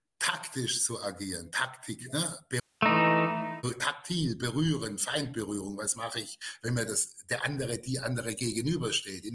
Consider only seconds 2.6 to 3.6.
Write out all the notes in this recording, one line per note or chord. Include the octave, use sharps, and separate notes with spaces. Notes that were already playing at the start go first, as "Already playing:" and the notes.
E3 A3 D#4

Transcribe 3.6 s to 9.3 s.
Taktil, berühren, Feindberührung, was mache ich, wenn mir das der andere, die andere gegenübersteht, in